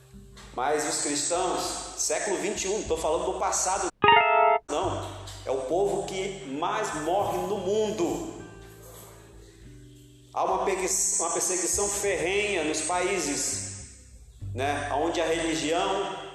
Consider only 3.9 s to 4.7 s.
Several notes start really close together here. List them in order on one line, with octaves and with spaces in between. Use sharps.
G#4 A#5 A4 F5 E5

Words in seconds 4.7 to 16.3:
não. É o povo que mais morre no mundo. Há uma perseguição ferrenha nos países, né, onde a religião